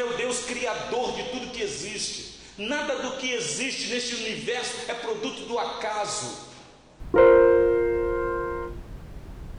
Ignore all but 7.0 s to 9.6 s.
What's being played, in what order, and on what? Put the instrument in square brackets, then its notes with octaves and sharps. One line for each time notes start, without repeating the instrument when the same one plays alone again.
[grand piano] F4 A#4 C5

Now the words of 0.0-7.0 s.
o Deus criador de tudo que existe. Nada do que existe neste universo é produto do acaso